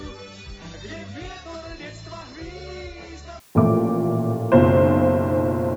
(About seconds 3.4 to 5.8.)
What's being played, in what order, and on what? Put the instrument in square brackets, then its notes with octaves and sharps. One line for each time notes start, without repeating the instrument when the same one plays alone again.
[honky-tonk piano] A1 A#2 F3 A3 D6
F#1 B1 F4 C5